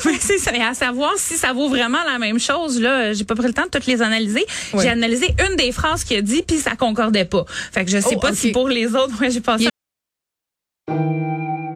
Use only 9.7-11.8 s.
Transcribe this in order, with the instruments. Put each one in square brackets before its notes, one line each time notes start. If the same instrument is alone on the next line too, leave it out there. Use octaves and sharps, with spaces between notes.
[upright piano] D#3 E3 [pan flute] G5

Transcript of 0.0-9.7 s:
C'est ça. À savoir si ça vaut vraiment la même chose. Là, j'ai pas pris le temps de toutes les analyser. Oui. J'ai analysé une des phrases qu'il a dit, puis ça concordait pas. Fait que je sais Oh, pas si pour les autres, ouais, j'ai passé Il est